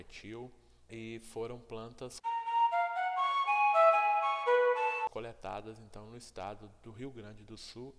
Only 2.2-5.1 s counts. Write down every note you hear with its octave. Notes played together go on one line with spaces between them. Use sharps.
A#5
A#5
F5
F#5
C#6
G#5
E5
G#5
C#6
B4
A5